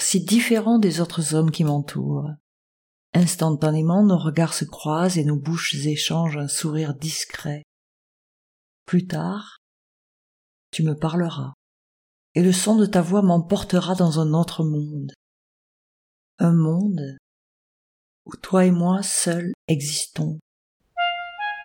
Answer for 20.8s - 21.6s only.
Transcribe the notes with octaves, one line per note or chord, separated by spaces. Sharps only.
F5
G#5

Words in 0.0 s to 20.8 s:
si différent des autres hommes qui m'entourent. Instantanément, nos regards se croisent et nos bouches échangent un sourire discret. Plus tard, tu me parleras, et le son de ta voix m'emportera dans un autre monde, un monde où toi et moi seuls existons,